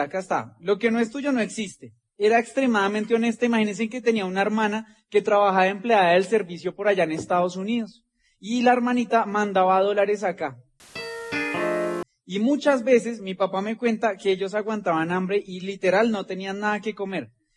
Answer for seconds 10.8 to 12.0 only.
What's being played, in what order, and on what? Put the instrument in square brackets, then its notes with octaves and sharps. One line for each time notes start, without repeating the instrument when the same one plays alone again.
[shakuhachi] A#4 [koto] E5
[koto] D4 G#4
[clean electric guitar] F3 A3 [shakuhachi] D#5